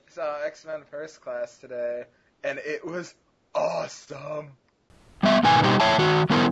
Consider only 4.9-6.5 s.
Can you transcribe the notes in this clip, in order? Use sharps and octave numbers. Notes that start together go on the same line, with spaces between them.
G3 B3 E5
G#2 B2 D#3 B3 G#5
B2 G3 D#4 G4 C5
F2 C#5 E5 A5
D#3 F#4
D#3 G3 B3 E4 A#4 C5